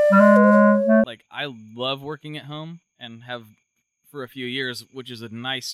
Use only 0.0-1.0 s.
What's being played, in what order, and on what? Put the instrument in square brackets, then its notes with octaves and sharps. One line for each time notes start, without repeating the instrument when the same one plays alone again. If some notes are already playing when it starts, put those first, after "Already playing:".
Already playing: [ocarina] D5
[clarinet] G3
G#3
[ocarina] B4
C5
C#5
[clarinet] A3